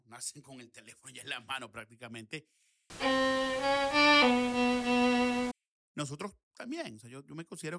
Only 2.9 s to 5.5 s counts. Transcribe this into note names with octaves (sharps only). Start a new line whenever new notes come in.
C4
C#4
D4
B3
B3
B3